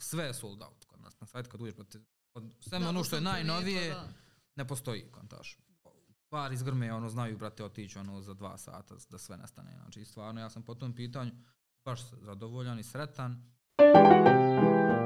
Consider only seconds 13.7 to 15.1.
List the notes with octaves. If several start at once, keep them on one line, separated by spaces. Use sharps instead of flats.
D4 D5
E3 G#3 G4 G5
G5
F#4 F#5
C3 G4 G5
E3 G#3
A#2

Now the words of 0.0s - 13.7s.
Sve je sold out kod nas na sajt kad uđeš. Od, sve Da, ono to što je najnovije, da. ne postoji kontaž. Stvari iz grme, ono, znaju, brate, otići ono, za dva sata da sve nestane. Znači, stvarno, ja sam po tom pitanju baš zadovoljan i sretan,